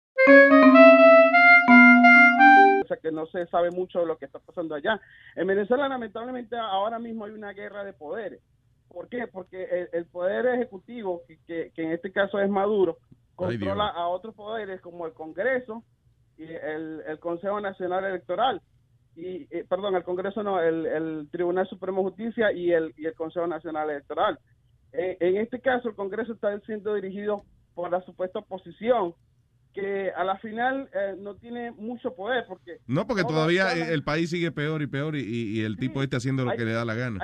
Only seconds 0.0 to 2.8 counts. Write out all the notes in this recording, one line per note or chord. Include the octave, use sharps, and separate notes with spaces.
C5
C#4 C#5
C#4 D#5
C4
E5
E5
F5
B3 F5
F5
C#4
D4 G5
G4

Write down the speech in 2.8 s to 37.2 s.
o sea, que no se sabe mucho de lo que está pasando allá. En Venezuela, lamentablemente, ahora mismo hay una guerra de poderes. ¿Por qué? Porque el, el poder ejecutivo, que, que, que en este caso es Maduro, Ay, controla Dios. a otros poderes como el Congreso y el, el Consejo Nacional Electoral y eh, perdón, el Congreso no, el, el Tribunal Supremo de Justicia y el, y el Consejo Nacional Electoral. Eh, en este caso, el Congreso está siendo dirigido por la supuesta oposición, que a la final eh, no tiene mucho poder, porque... No, porque todavía el país sigue peor y peor y, y- el tipo este haciendo lo hay- que le da la gana.